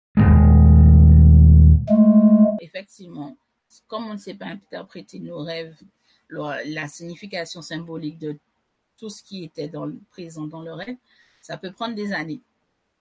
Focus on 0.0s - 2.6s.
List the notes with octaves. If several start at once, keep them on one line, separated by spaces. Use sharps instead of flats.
D#1 C2 G#3
G#3 A3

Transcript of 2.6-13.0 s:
effectivement, comme on ne sait pas interpréter nos rêves, la signification symbolique de tout ce qui était dans le présent dans le rêve, ça peut prendre des années.